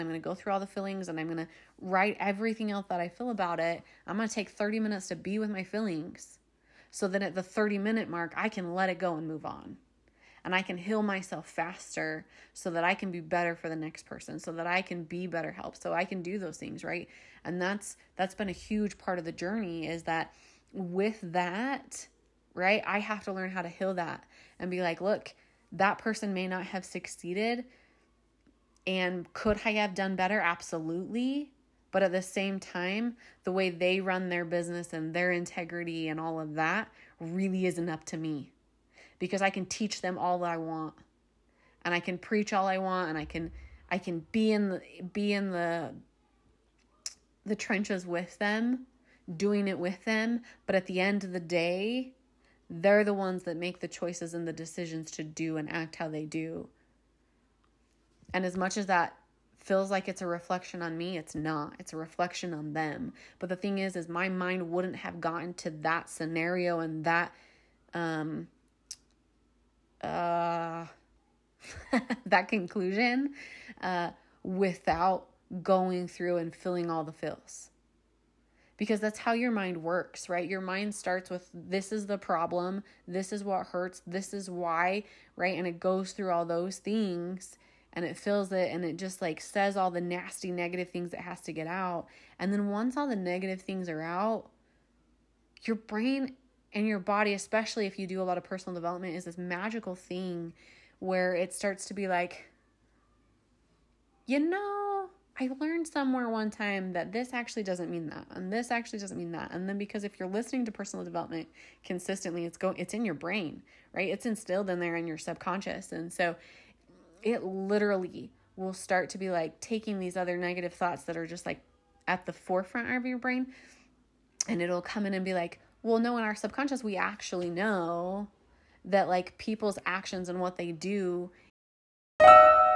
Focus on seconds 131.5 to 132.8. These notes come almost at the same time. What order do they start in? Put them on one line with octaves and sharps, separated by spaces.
D#5 F#5 E6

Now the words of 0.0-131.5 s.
I'm going to go through all the fillings and I'm going to write everything else that I feel about it. I'm going to take 30 minutes to be with my feelings so that at the 30 minute mark, I can let it go and move on. And I can heal myself faster so that I can be better for the next person, so that I can be better help, so I can do those things, right? And that's that's been a huge part of the journey is that with that, right? I have to learn how to heal that and be like, look, that person may not have succeeded. And could I have done better? Absolutely. But at the same time, the way they run their business and their integrity and all of that really isn't up to me because I can teach them all that I want and I can preach all I want and I can I can be in the be in the the trenches with them, doing it with them, but at the end of the day, they're the ones that make the choices and the decisions to do and act how they do. And as much as that feels like it's a reflection on me, it's not. It's a reflection on them. But the thing is is my mind wouldn't have gotten to that scenario and that um uh that conclusion uh without going through and filling all the fills because that's how your mind works, right? Your mind starts with this is the problem, this is what hurts, this is why, right? And it goes through all those things and it fills it and it just like says all the nasty negative things that has to get out. And then once all the negative things are out, your brain and your body, especially if you do a lot of personal development, is this magical thing where it starts to be like, you know, I learned somewhere one time that this actually doesn't mean that, and this actually doesn't mean that. And then because if you're listening to personal development consistently, it's go it's in your brain, right? It's instilled in there in your subconscious. And so it literally will start to be like taking these other negative thoughts that are just like at the forefront of your brain and it'll come in and be like, well, no, in our subconscious, we actually know that like people's actions and what they do